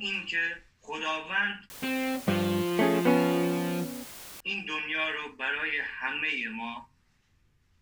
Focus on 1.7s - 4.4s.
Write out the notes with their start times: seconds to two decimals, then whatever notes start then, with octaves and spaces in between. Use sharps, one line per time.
1.83 C4
2.28 G2 F3 F4
2.79 A3 C#4 G#4
3.05 B3 C#4